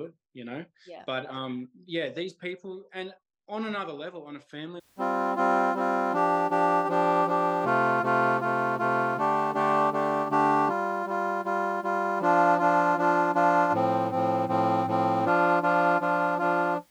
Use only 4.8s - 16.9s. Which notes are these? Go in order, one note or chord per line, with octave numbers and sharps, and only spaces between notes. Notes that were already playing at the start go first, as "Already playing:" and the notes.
G3 C4 F4
G3 C4 F4
G3 C4 F4
F3 D4 G4
F3 D4 G4
F3 D4 G4
F3 D4 G4
C3 A3 F4
C3 A3 F4
C3 A3 F4
C3 A3 F4
D3 A3 D4 G4
D3 A3 D4 G4
D3 A3 D4 G4
D3 A3 D4 G4
G3 F4
G3 F4
G3 F4
G3 F4
F3 D4 F4
F3 D4 F4
F3 D4 F4
F3 D4 F4
A2 F3 C4
A2 F3 C4
A2 F3 C4
A2 F3 C4
F3 D4 F4
F3 D4 F4
F3 D4 F4
F3 D4 F4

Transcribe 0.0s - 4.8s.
it you know? Yeah. but um yeah these people and on another level on a family